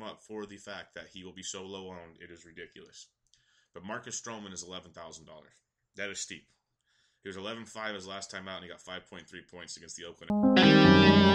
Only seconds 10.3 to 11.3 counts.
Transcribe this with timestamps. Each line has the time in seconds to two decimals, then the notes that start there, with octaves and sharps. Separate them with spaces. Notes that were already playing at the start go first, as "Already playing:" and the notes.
Already playing: G#3
10.43 C4
10.57 F#3
10.63 D#3 G3
10.84 F#2
11.05 G#3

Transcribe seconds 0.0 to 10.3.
up for the fact that he will be so low owned, it is ridiculous. But Marcus Stroman is eleven thousand dollars. That is steep. He was 11-5 his last time out, and he got 5.3 points against the Oakland